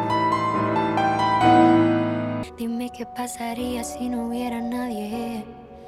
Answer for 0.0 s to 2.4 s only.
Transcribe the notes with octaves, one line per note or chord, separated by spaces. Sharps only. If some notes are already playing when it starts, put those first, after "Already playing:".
Already playing: A2 E3 G3 D#4 A5
B5
C6
A2 E3 G3 D#4
A5
G5
B5
A2 E3 B3 D#4 F#5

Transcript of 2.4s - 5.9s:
Dime qué pasaría si no hubiera nadie.